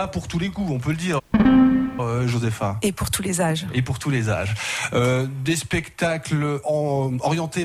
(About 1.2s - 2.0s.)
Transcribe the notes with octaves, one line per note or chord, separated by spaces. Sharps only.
A3
G3
C4